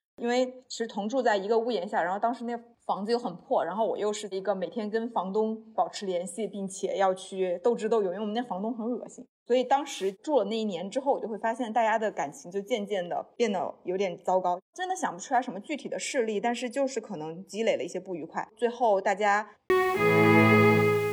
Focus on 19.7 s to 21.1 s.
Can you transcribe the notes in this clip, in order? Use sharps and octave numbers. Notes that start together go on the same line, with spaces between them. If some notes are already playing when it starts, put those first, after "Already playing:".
Already playing: F#4
A2 E3 G#4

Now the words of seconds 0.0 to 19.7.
因为其实同住在一个屋檐下，然后当时那房子又很破，然后我又是一个每天跟房东保持联系，并且要去斗智斗勇，因为我们那房东很恶心，所以当时住了那一年之后，我就会发现大家的感情就渐渐的变得有点糟糕，真的想不出来什么具体的事例，但是就是可能积累了一些不愉快，最后大家。